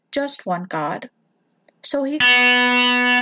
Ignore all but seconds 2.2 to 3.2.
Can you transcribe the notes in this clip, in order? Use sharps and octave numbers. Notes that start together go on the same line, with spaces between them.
B3